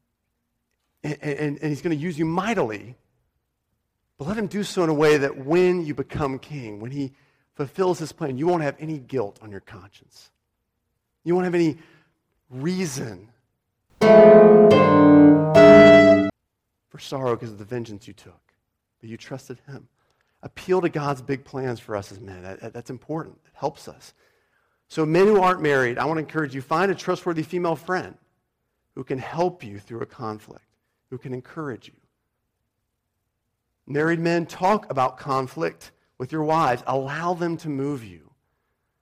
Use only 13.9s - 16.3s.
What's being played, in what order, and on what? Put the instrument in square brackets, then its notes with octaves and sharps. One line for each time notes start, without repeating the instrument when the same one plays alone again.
[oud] E3 A3 B3 [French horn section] F3 G#3
[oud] G2 D3 C5 [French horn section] D#3
[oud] G2 G#3 [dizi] E5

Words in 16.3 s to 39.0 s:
for sorrow because of the vengeance you took, but you trusted him. Appeal to God's big plans for us as men. That, that's important. It helps us. So, men who aren't married, I want to encourage you find a trustworthy female friend who can help you through a conflict, who can encourage you. Married men, talk about conflict with your wives. Allow them to move you.